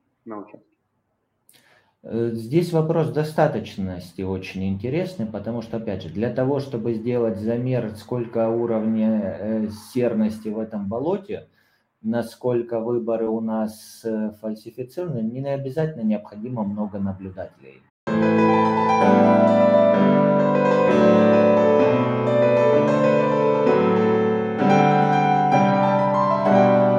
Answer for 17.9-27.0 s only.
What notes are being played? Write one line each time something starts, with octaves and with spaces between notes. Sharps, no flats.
A2 E3 A3 C5
B4
B4
G5
A5
B5
A5
G5
A2 G3 B3 D4 F#5
E5
D5
E5
D5
D3 G3 B3 D4
C5
B4
C5
B4
A2 F#3 A3 D4 C5
C5
D5
B4
A4
B2 A3 C4 B4
D5
B4
A4
D3 A3 D4 B4
C5
B4
D5
A4
A4
A4
A2 F#3 C4 B4
A4
A4
D3 G3 C4 F#5
G5
F#5
G5
F#5
G5
F#5
C3 G3 D4 G5
G5
A5
B5
C6
E5
B2 G3 D4 F#5
G5
F#5